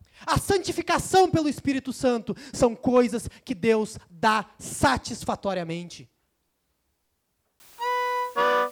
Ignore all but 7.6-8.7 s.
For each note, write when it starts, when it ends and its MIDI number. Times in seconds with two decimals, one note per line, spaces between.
7.80 8.27 71
7.80 8.27 83
8.37 8.62 59
8.37 8.62 71
8.37 8.62 74